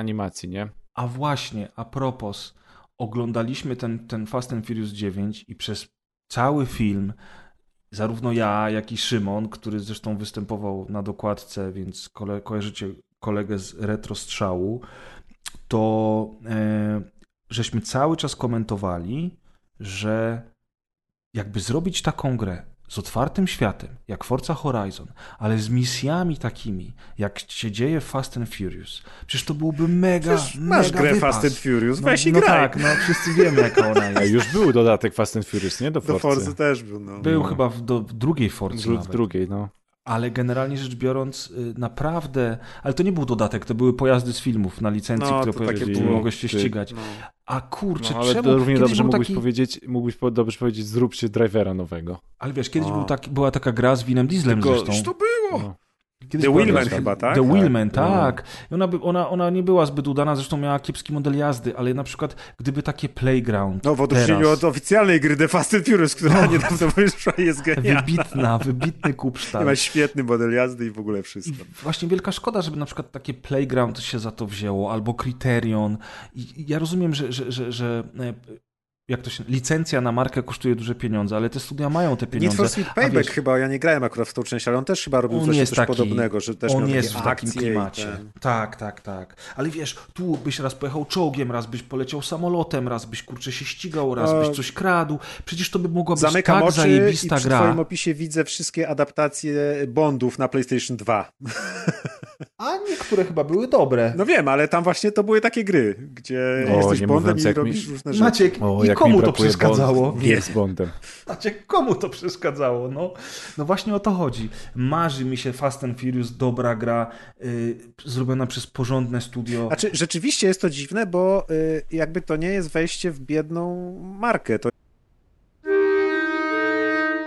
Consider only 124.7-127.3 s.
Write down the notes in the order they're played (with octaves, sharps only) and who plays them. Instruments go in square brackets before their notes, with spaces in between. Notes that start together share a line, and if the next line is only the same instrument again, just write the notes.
[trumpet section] D#4 [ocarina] G4
[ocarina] E4
A4
E4